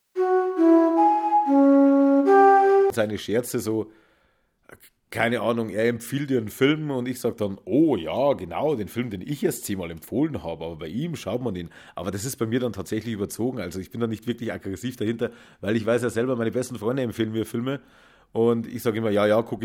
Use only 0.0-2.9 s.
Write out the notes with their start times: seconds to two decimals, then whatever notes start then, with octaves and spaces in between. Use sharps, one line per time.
0.16 F#4
0.58 E4
0.97 G#5
1.47 C#4
2.25 G4